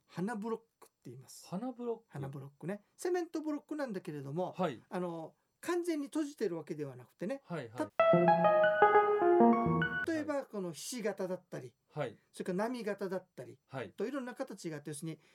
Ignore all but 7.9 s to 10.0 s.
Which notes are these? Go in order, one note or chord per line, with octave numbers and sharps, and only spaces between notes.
E5
F3
G#5
D#5
F#6
G#4
G#4
F4
A#3
C#6
E2
F#6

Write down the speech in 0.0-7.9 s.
花ブロックって言います花ブロック。花ブロックねセメントブロックなんだけれども、はい。あの完全に閉じてるわけではなくてねはい。はい。